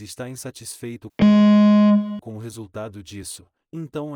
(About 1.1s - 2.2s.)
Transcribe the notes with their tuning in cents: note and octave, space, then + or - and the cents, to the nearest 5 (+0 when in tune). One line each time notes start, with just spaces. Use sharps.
G#3 +10